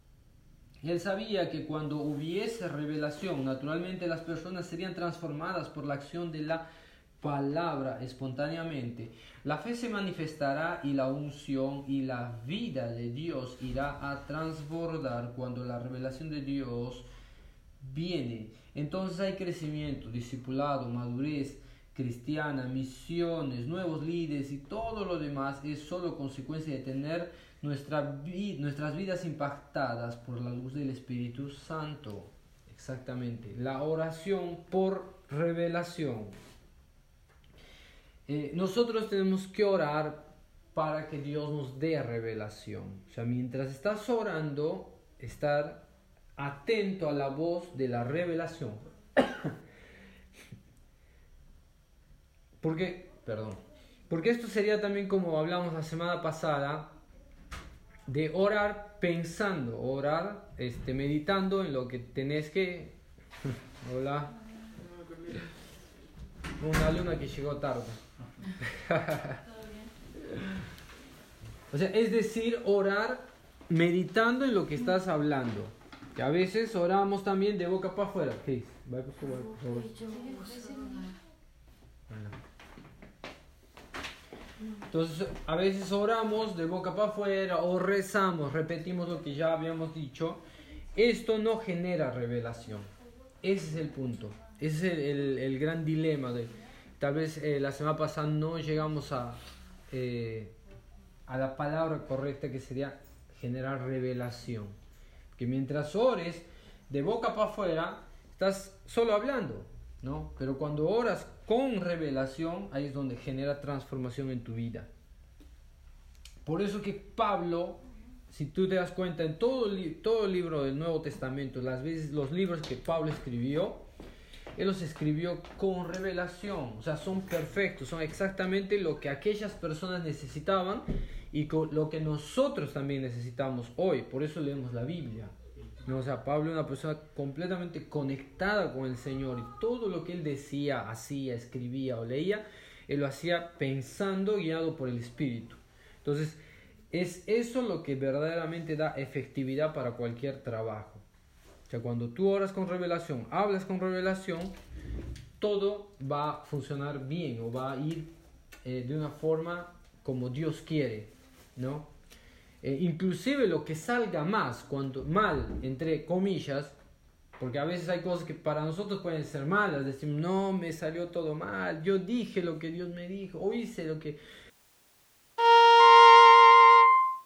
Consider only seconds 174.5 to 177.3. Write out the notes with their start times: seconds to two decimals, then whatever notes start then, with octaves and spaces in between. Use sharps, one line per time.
175.41 A#4
175.80 C6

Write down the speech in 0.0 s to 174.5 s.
Él sabía que cuando hubiese revelación, naturalmente las personas serían transformadas por la acción de la palabra espontáneamente. La fe se manifestará y la unción y la vida de Dios irá a transbordar cuando la revelación de Dios viene. Entonces hay crecimiento, discipulado, madurez cristiana, misiones, nuevos líderes y todo lo demás es solo consecuencia de tener nuestra nuestras vidas impactadas por la luz del Espíritu Santo. Exactamente. La oración por revelación. Eh, nosotros tenemos que orar para que Dios nos dé revelación. O sea, mientras estás orando, estar atento a la voz de la revelación. Porque, perdón, porque esto sería también como hablamos la semana pasada, de orar pensando, orar este, meditando en lo que tenés que... Hola. Una luna que llegó tarde. o sea, es decir, orar meditando en lo que estás hablando. Que a veces oramos también de boca para afuera. Entonces, a veces oramos de boca para afuera o rezamos, repetimos lo que ya habíamos dicho. Esto no genera revelación. Ese es el punto. Ese es el, el, gran dilema. De, tal vez eh, la semana pasada no llegamos a, eh, a la palabra correcta que sería generar revelación. Que mientras ores de boca para afuera, estás solo hablando. ¿no? Pero cuando oras con revelación, ahí es donde genera transformación en tu vida. Por eso que Pablo, si tú te das cuenta, en todo, todo el libro del Nuevo Testamento, las veces, los libros que Pablo escribió, él los escribió con revelación, o sea, son perfectos, son exactamente lo que aquellas personas necesitaban y lo que nosotros también necesitamos hoy. Por eso leemos la Biblia. No, o sea, Pablo era una persona completamente conectada con el Señor y todo lo que él decía, hacía, escribía o leía, él lo hacía pensando, guiado por el Espíritu. Entonces, es eso lo que verdaderamente da efectividad para cualquier trabajo. O sea, cuando tú oras con revelación, hablas con revelación, todo va a funcionar bien o va a ir eh, de una forma como Dios quiere, ¿no? Eh, inclusive lo que salga más, cuando mal, entre comillas, porque a veces hay cosas que para nosotros pueden ser malas, decimos, no, me salió todo mal, yo dije lo que Dios me dijo, o hice lo que